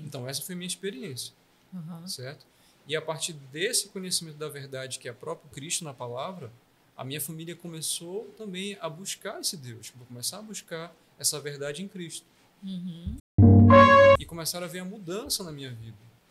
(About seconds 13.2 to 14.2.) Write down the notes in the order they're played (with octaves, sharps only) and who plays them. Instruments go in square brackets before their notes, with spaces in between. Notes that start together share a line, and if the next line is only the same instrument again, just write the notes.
[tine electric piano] G2 A#3
[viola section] C#5 [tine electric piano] C6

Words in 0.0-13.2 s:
Então, essa foi a minha experiência, Uhum. certo? E a partir desse conhecimento da verdade que é próprio Cristo na palavra, a minha família começou também a buscar esse Deus, começar a buscar essa verdade em Cristo Uhum.